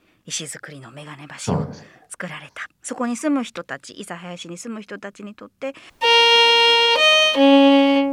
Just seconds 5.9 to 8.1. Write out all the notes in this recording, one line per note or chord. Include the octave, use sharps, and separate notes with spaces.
A#4
D#5
C#4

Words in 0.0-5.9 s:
石造りの眼鏡橋を作られたそこに住む人たち諫早市に住む人たちにとって